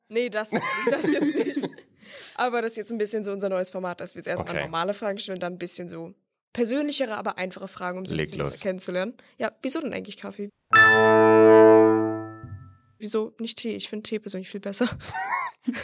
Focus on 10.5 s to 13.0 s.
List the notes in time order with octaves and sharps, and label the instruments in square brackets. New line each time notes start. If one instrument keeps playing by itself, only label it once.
[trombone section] A2 [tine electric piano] E6 A6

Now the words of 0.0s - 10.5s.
Nee, das, das jetzt nicht. Aber das ist jetzt ein bisschen so unser neues Format, dass wir jetzt erstmal okay. normale Fragen stellen und dann ein bisschen so persönlichere, aber einfache Fragen, um so ein bisschen besser kennenzulernen. Ja, wieso denn eigentlich Kaffee?